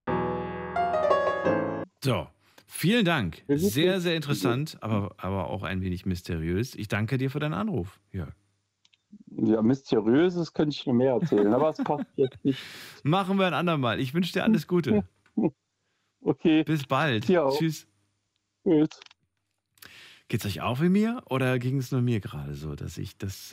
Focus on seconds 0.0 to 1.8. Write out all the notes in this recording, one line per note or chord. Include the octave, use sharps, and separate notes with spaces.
E2 B2 F#3
F5
D#5
D5
C#5
C#5
G#1 G#2 E3 A3 C#4 C5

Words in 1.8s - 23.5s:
So, vielen Dank. Sehr, sehr interessant, aber, aber auch ein wenig mysteriös. Ich danke dir für deinen Anruf. Ja. Ja, mysteriöses könnte ich noch mehr erzählen, aber es passt jetzt nicht. Machen wir ein andermal. Ich wünsche dir alles Gute. Okay. Bis bald. Tschüss. Tschüss. Geht's euch auch wie mir oder ging es nur mir gerade so, dass ich das